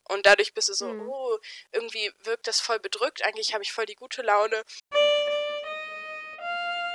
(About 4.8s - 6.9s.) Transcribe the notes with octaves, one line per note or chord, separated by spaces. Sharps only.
D5
D5
D#5
F5